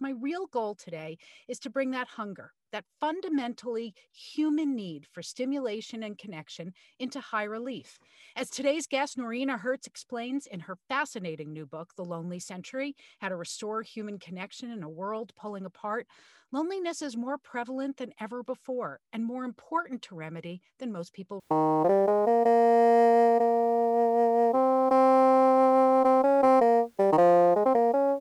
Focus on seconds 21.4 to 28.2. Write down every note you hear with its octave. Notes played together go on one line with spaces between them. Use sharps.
D#3
F3
G3
G#3
A#3
A#3
A#3
C4
C4
C4
C#4
C4
A#3
G3
D#3
F3
G#3
C4
A#3
C#4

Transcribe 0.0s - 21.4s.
My real goal today is to bring that hunger that fundamentally human need for stimulation and connection into high relief. As today's guest, Noreena Hertz, explains in her fascinating new book, The Lonely Century How to Restore Human Connection in a World Pulling Apart, loneliness is more prevalent than ever before and more important to remedy than most people